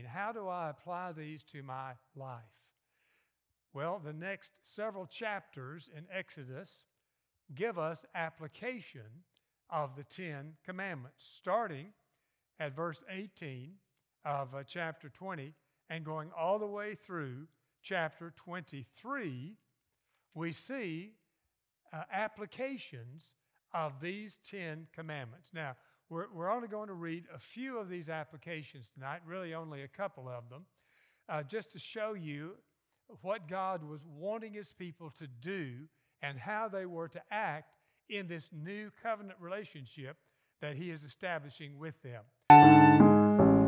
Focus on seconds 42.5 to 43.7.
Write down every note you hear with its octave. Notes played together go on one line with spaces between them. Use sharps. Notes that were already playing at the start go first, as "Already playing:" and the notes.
Already playing: D3 F#5 A5
G#2
G#3
A1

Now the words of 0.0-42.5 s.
How do I apply these to my life? Well, the next several chapters in Exodus give us application of the Ten Commandments, starting at verse 18 of uh, chapter 20 and going all the way through chapter 23. We see uh, applications of these Ten Commandments. Now, we're, we're only going to read a few of these applications tonight, really only a couple of them, uh, just to show you what God was wanting His people to do and how they were to act in this new covenant relationship that He is establishing with them.